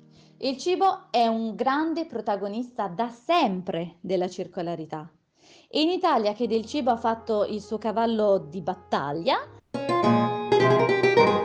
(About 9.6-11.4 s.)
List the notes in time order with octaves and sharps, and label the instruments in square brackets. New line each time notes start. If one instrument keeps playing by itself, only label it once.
[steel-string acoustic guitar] C#4
F4
A#2 F3 G#3 G#4
G#4
C3 F3 G#3 G4
G#4
A#4
G4
G4
G2 F3 G#3 A#4
G#4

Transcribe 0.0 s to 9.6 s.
Il cibo è un grande protagonista da sempre della circolarità. In Italia che del cibo ha fatto il suo cavallo di battaglia,